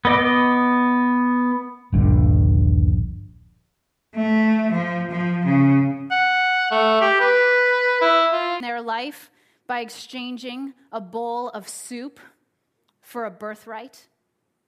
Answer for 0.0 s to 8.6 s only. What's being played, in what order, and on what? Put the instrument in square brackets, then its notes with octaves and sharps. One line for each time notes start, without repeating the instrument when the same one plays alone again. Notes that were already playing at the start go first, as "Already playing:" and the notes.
[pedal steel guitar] B3 D#5 D6
[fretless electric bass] D#1 A#1 G2 D3
[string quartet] A3
F3
F3
C#3
[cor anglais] F#5
A3
G4
B4
E4
F4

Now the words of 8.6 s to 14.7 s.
their life by exchanging a bowl of soup for a birthright,